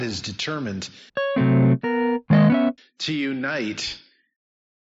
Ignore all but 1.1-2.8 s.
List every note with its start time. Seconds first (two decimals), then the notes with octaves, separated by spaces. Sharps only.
1.17 C#5
1.36 C3 F#3 A3 C4
1.83 B3 A#4
2.30 D#3 G#3 A#3 D5 D#5
2.50 B3 C#4 E5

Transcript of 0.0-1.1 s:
is determined